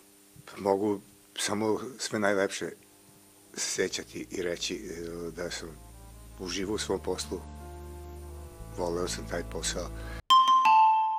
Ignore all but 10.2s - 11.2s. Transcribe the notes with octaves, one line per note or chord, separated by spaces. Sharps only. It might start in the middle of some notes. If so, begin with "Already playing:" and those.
C6
C6
A5